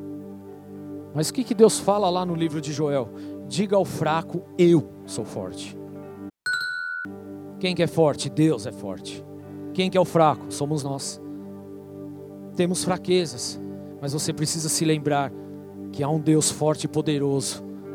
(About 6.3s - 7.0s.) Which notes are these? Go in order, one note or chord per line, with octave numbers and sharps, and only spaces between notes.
F#6
F6
F#6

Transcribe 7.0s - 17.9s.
Quem que é forte? Deus é forte. Quem que é o fraco? Somos nós. Temos fraquezas, mas você precisa se lembrar que há um Deus forte e poderoso